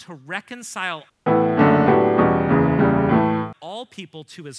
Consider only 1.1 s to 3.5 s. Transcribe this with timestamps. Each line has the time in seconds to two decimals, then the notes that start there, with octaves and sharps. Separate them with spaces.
1.26 A2 E3 B3 E4
1.57 F#1 F#2 D3 A3 D4
1.87 A2 F#3 B3 D4 G4
2.17 E2 B2 G3 C#4 F#4
2.48 F#1 E2 C#3 E3
2.79 F#1 E2 C#3 G3
3.09 A2 E3 A3